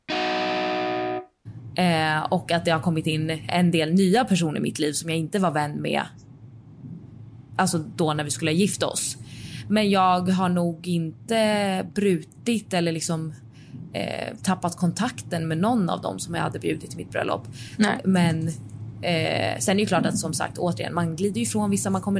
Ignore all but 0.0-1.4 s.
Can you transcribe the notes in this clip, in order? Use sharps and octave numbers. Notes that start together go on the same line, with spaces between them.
D#4 F#4